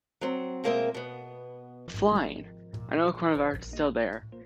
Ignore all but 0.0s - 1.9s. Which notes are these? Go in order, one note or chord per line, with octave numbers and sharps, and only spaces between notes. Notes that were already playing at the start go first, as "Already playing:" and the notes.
F#3 C4
B2 G#3 A#3 C4 A#4 E5
B2 B3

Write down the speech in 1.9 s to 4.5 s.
flying. I know coronavirus is still there.